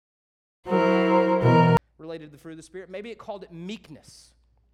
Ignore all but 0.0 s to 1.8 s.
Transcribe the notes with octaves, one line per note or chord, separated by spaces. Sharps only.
F#3 E4 A#4 C5
B2 E3 A#4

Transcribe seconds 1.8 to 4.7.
related to the fruit of the Spirit. Maybe it called it meekness,